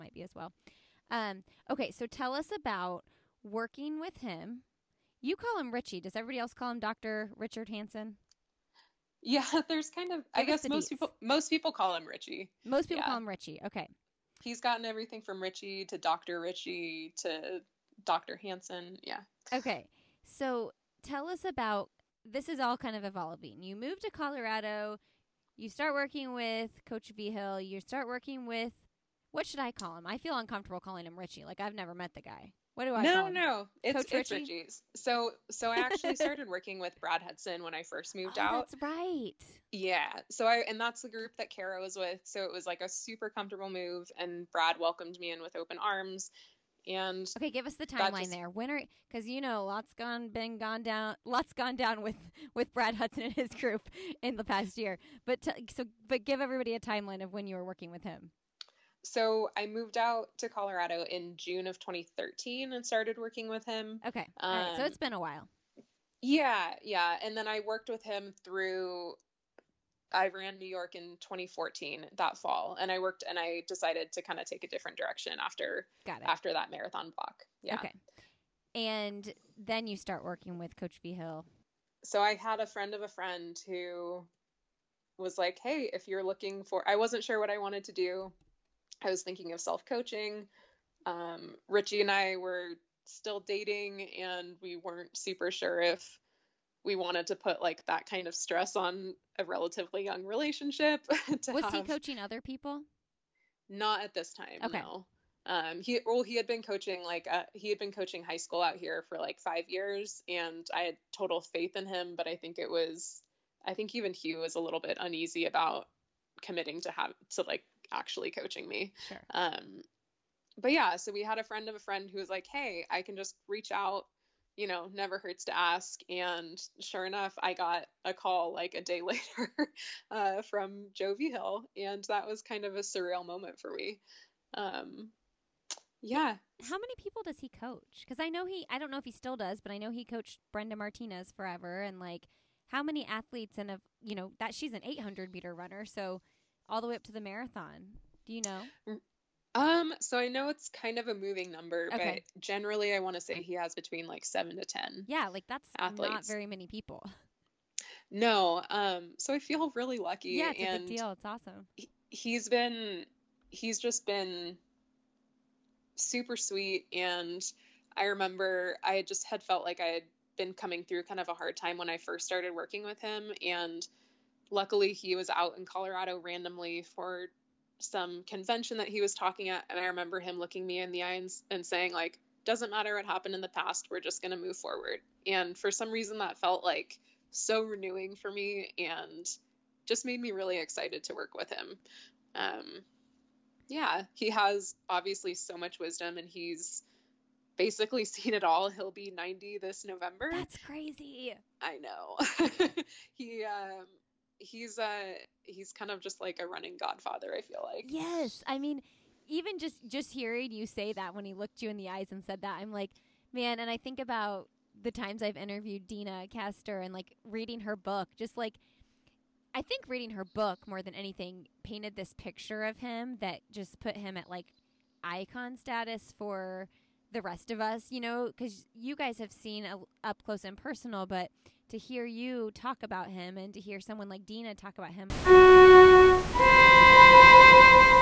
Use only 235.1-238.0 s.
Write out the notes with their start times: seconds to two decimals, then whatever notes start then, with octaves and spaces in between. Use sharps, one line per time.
235.27 F#4
236.38 C5 B5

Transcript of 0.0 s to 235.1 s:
might be as well. Um, okay, so tell us about working with him. You call him Richie. Does everybody else call him Dr. Richard Hansen? Yeah, there's kind of Give I guess most deets. people most people call him Richie. Most people yeah. call him Richie. Okay. He's gotten everything from Richie to Dr. Richie to Dr. Hansen. Yeah. Okay. So tell us about this is all kind of evolving. You move to Colorado, you start working with Coach Vigil, you start working with what should I call him? I feel uncomfortable calling him Richie. Like I've never met the guy. What do I? No, no, it's Coach it's Richie? Richie's. So, so I actually started working with Brad Hudson when I first moved oh, out. That's right. Yeah. So I and that's the group that Kara was with. So it was like a super comfortable move, and Brad welcomed me in with open arms. And okay, give us the timeline just, there. When are because you know lots gone been gone down, lots gone down with with Brad Hudson and his group in the past year. But t- so, but give everybody a timeline of when you were working with him. So I moved out to Colorado in June of 2013 and started working with him. Okay. All um, right. So it's been a while. Yeah, yeah. And then I worked with him through I ran New York in 2014 that fall, and I worked and I decided to kind of take a different direction after Got it. after that marathon block. Yeah. Okay. And then you start working with Coach Vigil. So I had a friend of a friend who was like, "Hey, if you're looking for," I wasn't sure what I wanted to do. I was thinking of self coaching. Um, Richie and I were still dating, and we weren't super sure if we wanted to put like that kind of stress on a relatively young relationship. was have... he coaching other people? Not at this time. Okay. No. Um, he well, he had been coaching like uh, he had been coaching high school out here for like five years, and I had total faith in him. But I think it was, I think even he was a little bit uneasy about committing to have to like actually coaching me. Sure. Um, but yeah, so we had a friend of a friend who was like, "Hey, I can just reach out. You know, never hurts to ask." And sure enough, I got a call like a day later uh, from Joe Vigil. and that was kind of a surreal moment for me. Um, yeah. How many people does he coach? Because I know he, I don't know if he still does, but I know he coached Brenda Martinez forever, and like, how many athletes and a, you know, that she's an 800 meter runner, so all the way up to the marathon. Do you know? Um, so I know it's kind of a moving number, okay. but generally I want to say he has between like seven to ten. Yeah, like that's athletes. not very many people. No, um, so I feel really lucky. Yeah, it's and a big deal. It's awesome. He, he's been, he's just been super sweet, and I remember I just had felt like I had been coming through kind of a hard time when I first started working with him, and luckily he was out in Colorado randomly for some convention that he was talking at and I remember him looking me in the eyes and saying like doesn't matter what happened in the past we're just going to move forward. And for some reason that felt like so renewing for me and just made me really excited to work with him. Um, yeah he has obviously so much wisdom and he's basically seen it all. He'll be 90 this november. That's crazy. I know. He um he's uh he's kind of just like a running godfather i feel like. Yes i mean even just just hearing you say that when he looked you in the eyes and said that i'm like man and i think about the times i've interviewed deena kastor and like reading her book just like i think reading her book more than anything painted this picture of him that just put him at like icon status for the rest of us, you know, because you guys have seen a, up close and personal, but to hear you talk about him and to hear someone like Deena talk about him,